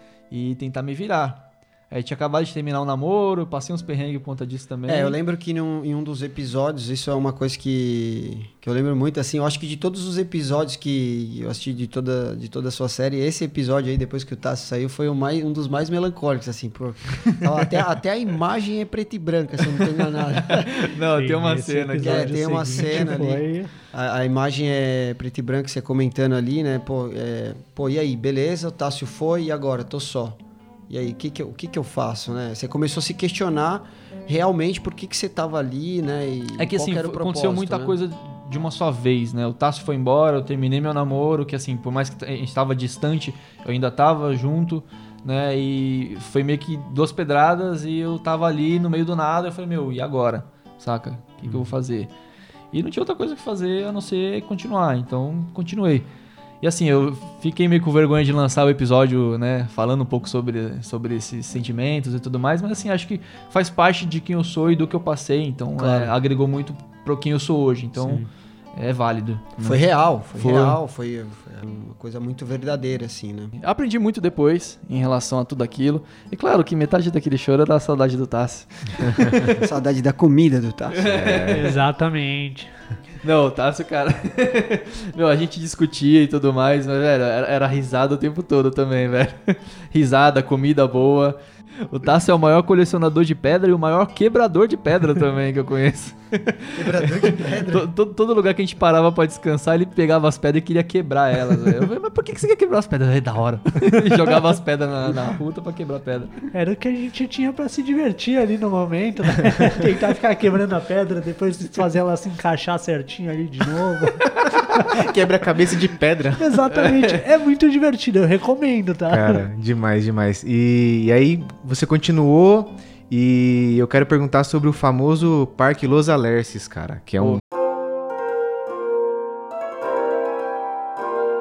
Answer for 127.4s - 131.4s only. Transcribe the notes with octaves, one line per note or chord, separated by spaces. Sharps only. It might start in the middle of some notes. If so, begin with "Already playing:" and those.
F3 C4 F4
A#4
C5
A#4
A#3 F4
E5
C#5
C5
G3 C4 E4 A#4
C#5
E5
G#5
G5
G3 A#3 F4 G5
F5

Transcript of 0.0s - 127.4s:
e tentar me virar. Aí tinha acabado de terminar o namoro, passei uns perrengues por conta disso também. É, eu lembro que num- em um dos episódios, isso é uma coisa que, que eu lembro muito, assim, eu acho que de todos os episódios que eu assisti de toda, de toda a sua série, esse episódio aí, depois que o Tassi saiu, foi o mais, um dos mais melancólicos, assim, por, até, até a imagem é preta e branca, se eu não tô enganado. Não, tem uma cena aqui. É, tem uma cena ali. A, a imagem é preto e branco, você comentando ali, né? Pô, é, pô e aí, beleza? O Tássio foi e agora? Tô só. E aí, o que que, eu- o que que eu faço, né? Você começou a se questionar realmente por que que você tava ali, né? E É que assim, aconteceu muita né? coisa de uma só vez, né? O Tássio foi embora, eu terminei meu namoro, que assim, por mais que a gente estava distante, eu ainda tava junto, né? E foi meio que duas pedradas e eu tava ali no meio do nada, eu falei, meu, e agora? Saca? O que, que eu vou fazer? E não tinha outra coisa que fazer a não ser continuar, então continuei. E assim, eu fiquei meio com vergonha de lançar o episódio, né, falando um pouco sobre, sobre esses sentimentos e tudo mais, mas assim, acho que faz parte de quem eu sou e do que eu passei, então Claro. é, agregou muito pro quem eu sou hoje, então Sim. é válido. Foi real, foi, Foi. real, foi, foi uma coisa muito verdadeira, assim, né? Aprendi muito depois em relação a tudo aquilo. E claro que metade daquele choro era a saudade do Tassi. Saudade da comida do Tássio. Exatamente. Não, o Tássio, cara. Meu, a gente discutia e tudo mais, mas, velho, era, era risada o tempo todo também, velho. Risada, comida boa. O Tássio é o maior colecionador de pedra e o maior quebrador de pedra também que eu conheço. Quebrador de pedra. To- to- todo lugar que a gente parava pra descansar, ele pegava as pedras e queria quebrar elas. Eu falei, mas por que que você quer quebrar as pedras? É da hora. Ele jogava as pedras na, na ruta pra quebrar pedra. Era o que a gente tinha pra se divertir ali no momento, né? Tentar ficar quebrando a pedra, depois fazer ela se encaixar certinho ali de novo. Quebra a cabeça de pedra. Exatamente. É muito divertido, eu recomendo, tá? Cara, demais, demais. E, e aí você continuou e eu quero perguntar sobre o famoso Parque Los Alerces, cara, que é um, Pô.